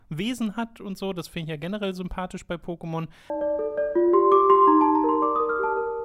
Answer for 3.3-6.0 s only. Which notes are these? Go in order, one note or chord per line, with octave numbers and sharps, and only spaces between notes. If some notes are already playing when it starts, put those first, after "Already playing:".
Already playing: D#4 D5 A5
D5
A4
D5
F4
G4 C6
G4 D6
G4 C6
D#4 A#5
A5
D#4
A#5
A#4 C6
D5 D6
A#4 D#6
F6
G4 A5
A#4